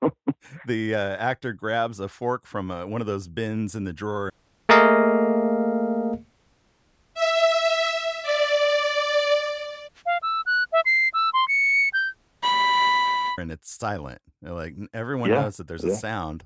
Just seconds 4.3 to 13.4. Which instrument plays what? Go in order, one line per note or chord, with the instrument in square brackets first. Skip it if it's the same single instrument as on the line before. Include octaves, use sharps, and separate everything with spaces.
[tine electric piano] A3 A#3 G#4 A#4 D#5 F5
[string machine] E5
D5
[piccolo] F5
E6
F#6
E5
C7
E6
C6
C#7
G6
[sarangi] B5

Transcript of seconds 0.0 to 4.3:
the uh, actor grabs a fork from uh, one of those bins in the drawer